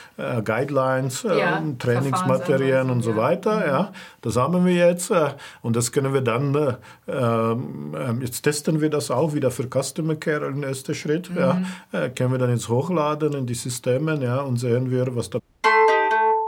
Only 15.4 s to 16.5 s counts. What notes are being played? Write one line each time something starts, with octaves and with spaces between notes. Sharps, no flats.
A3 A5 C6
D#4 G4
A3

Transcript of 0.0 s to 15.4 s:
äh, Guidelines, äh, ja, Trainingsmaterien und so weiter. Mhm. Ja, das haben wir jetzt äh, und das können wir dann ähm, jetzt testen wir das auch wieder für Customer Care im ersten Schritt. Mhm. Ja, können wir dann jetzt hochladen in die Systeme, ja, und sehen wir, was da